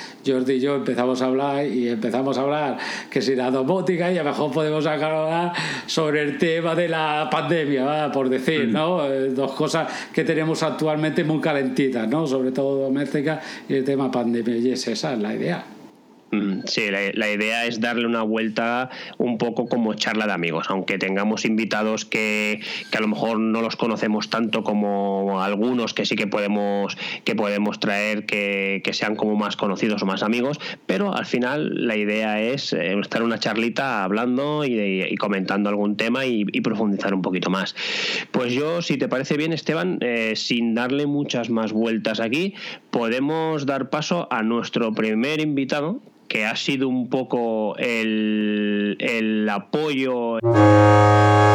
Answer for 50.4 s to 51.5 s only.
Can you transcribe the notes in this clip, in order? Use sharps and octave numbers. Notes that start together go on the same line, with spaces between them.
A#2
G#2 D#4 G#4 C#5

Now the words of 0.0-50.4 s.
Jordi y yo empezamos a hablar y empezamos a hablar que si la domótica y a lo mejor podemos hablar sobre el tema de la pandemia, por decir, ¿no? Eh, dos cosas que tenemos actualmente muy calentitas, ¿no? Sobre todo doméstica y el tema pandemia. Y es esa es la idea. Mm, sí, la, idea es darle una vuelta un poco como charla de amigos, aunque tengamos invitados que, a lo mejor no los conocemos tanto como algunos que sí que podemos, que podemos traer que, sean como más conocidos o más amigos, pero al final la idea es eh, estar una charlita hablando y, comentando algún tema y, profundizar un poquito más. Pues yo, si te parece bien, Esteban, eh, sin darle muchas más vueltas aquí, podemos dar paso a nuestro primer invitado, que ha sido un poco el, el apoyo,